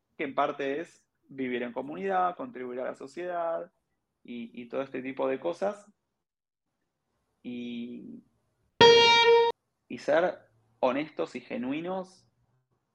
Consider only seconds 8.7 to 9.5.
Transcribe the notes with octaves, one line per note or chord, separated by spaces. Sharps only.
A#4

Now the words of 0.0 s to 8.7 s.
que en parte es vivir en comunidad, contribuir a la sociedad y, todo este tipo de cosas. Y,